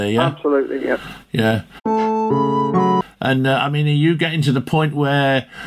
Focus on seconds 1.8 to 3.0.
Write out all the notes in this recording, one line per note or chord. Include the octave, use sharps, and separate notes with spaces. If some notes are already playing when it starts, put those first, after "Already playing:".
A3 A5
C#3 B5
F#3 B5 C#6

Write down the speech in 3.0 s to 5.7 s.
and uh, I mean, are you getting to the point where